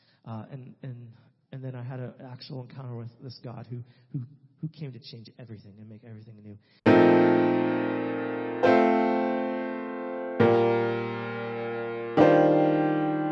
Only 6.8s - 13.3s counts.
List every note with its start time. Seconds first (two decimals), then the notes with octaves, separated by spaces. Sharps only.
6.86 A#2 F3 A3 C4 D#4
8.63 A3 C4 F4 C5
10.40 A#2 G3 A#3
12.17 D#3 G3 D4 F4 C5